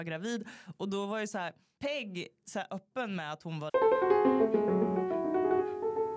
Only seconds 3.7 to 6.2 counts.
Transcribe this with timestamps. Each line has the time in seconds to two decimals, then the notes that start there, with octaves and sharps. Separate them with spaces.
3.74 C5
3.82 A4
3.92 C5
4.02 F#4
4.10 G#4
4.25 C4
4.40 A3
4.54 G#3
4.68 F#3
4.82 G#3
4.96 F#4
5.10 E4
5.24 D#4
5.34 F#4
5.44 G#4
5.51 F#4
5.59 G#4
5.82 A4
5.96 A4